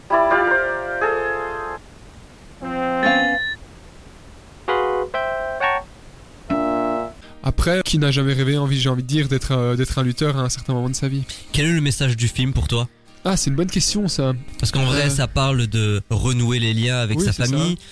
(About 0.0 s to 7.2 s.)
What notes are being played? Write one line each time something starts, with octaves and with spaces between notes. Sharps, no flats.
G3 E4 D5
F4 G4 D5 F5
A#4 C5
G#4 A4
F3 C4
B3 C#4 F5 A6
F#4 G#4 B4 F5 B5 C6
C5 E5 G5 G6
C#5 F#5 G5 A5 A#5 C#6
A#2 D4 E5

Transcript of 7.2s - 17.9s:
Après, qui n'a jamais rêvé, envie, j'ai envie de dire, d'être, d'être un lutteur à un certain moment de sa vie. Quel est le message du film pour toi? Ah, c'est une bonne question ça. Parce qu'en vrai, ça parle de renouer les liens avec sa famille,